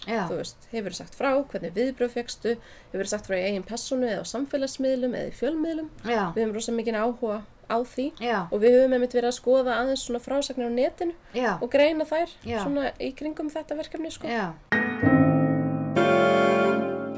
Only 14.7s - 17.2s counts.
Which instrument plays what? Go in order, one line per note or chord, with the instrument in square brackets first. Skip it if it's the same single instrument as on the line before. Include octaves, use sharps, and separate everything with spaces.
[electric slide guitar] A3 B3 [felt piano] A#6
[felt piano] A1 D#3 C4
[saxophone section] G3 C#4 F4 [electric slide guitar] A3